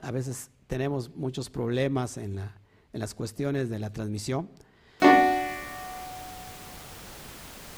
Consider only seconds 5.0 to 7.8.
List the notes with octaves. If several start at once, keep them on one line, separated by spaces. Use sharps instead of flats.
D4 F#4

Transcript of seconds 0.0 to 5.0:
A veces tenemos muchos problemas en, la, en las cuestiones de la transmisión.